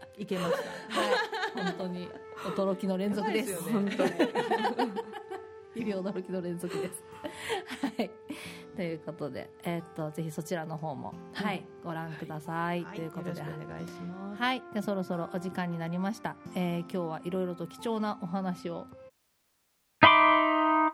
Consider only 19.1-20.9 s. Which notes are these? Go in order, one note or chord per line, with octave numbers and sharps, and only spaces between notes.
D#4 E5 B5 C6 D6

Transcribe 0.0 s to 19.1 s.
いけました。はい。本当に驚きの連続です。やばいですよね。日々驚きの連続です。はい。ということで、えーっと、ぜひそちらの方も、はい、ご覧ください。はいということで、よろしくお願いしますはい。で、そろそろお時間になりました。えー今日はいろいろと貴重なお話を